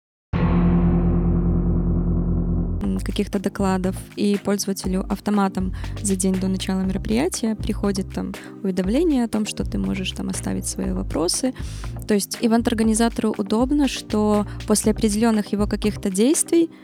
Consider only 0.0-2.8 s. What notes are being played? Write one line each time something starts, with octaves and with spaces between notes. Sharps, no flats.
F1 E2 F3